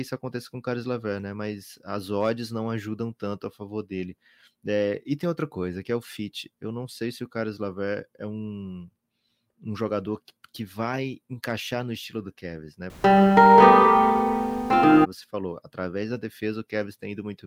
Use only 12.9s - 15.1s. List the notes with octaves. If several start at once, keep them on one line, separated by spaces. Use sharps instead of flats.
G3
A#4
A3 B3 G4
C4 F4
D#3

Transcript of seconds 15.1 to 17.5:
Você falou, através da defesa o Kevs tem ido muito